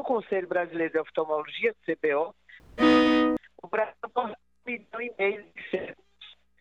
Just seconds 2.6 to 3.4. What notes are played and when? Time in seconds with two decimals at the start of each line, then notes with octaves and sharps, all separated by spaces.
2.79 B3 D#4